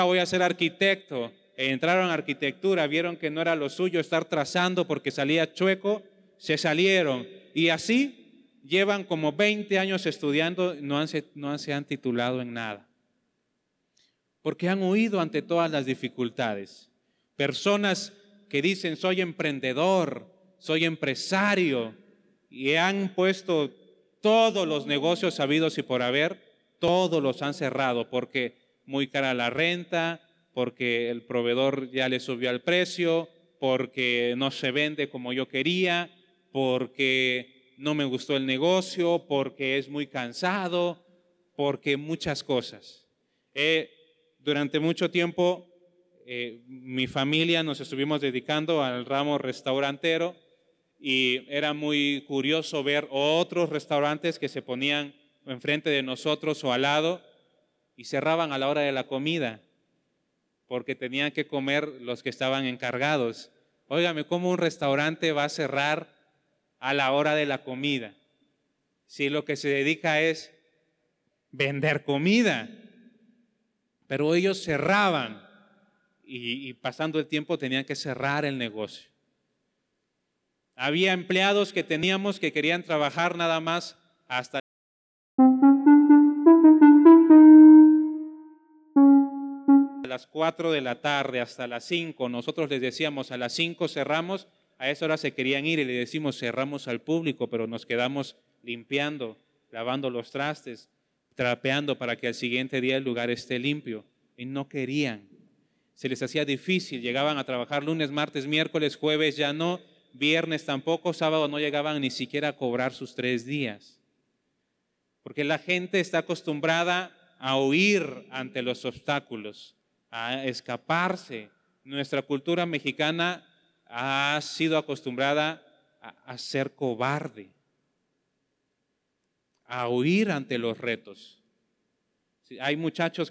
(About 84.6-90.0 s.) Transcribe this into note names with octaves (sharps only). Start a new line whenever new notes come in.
C4
C#4
D4
D4
E4
D#4
D4
E4
D#4
C#4
C#4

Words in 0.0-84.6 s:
voy a ser arquitecto entraron a arquitectura, vieron que no era lo suyo estar trazando porque salía chueco, se salieron. Y así llevan como 20 años estudiando, no, han, no se han titulado en nada. Porque han huido ante todas las dificultades. Personas que dicen, soy emprendedor, soy empresario, y han puesto todos los negocios sabidos y por haber, todos los han cerrado porque muy cara la renta, porque el proveedor ya le subió el precio, porque no se vende como yo quería, porque no me gustó el negocio, porque es muy cansado, porque muchas cosas. durante mucho tiempo eh, mi familia nos estuvimos dedicando al ramo restaurantero y era muy curioso ver otros restaurantes que se ponían enfrente de nosotros o al lado y cerraban a la hora de la comida porque tenían que comer los que estaban encargados. Óigame, ¿cómo un restaurante va a cerrar a la hora de la comida? Si lo que se dedica es vender comida. Pero ellos cerraban y, pasando el tiempo tenían que cerrar el negocio. Había empleados que teníamos que querían trabajar nada más hasta